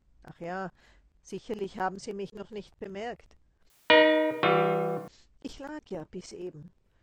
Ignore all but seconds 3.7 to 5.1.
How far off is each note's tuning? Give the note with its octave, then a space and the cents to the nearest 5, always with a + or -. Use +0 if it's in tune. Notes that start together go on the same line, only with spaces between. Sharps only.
D#4 +0 A#4 +45
E3 -15 G3 +0 F4 +45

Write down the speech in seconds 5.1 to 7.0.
Ich lag ja bis eben.